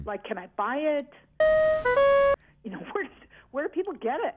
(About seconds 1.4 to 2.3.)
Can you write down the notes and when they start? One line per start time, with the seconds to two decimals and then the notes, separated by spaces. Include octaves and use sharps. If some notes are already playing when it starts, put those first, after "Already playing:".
Already playing: D#5
1.85 B4
1.97 C#5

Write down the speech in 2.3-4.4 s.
You know, where where do people get it?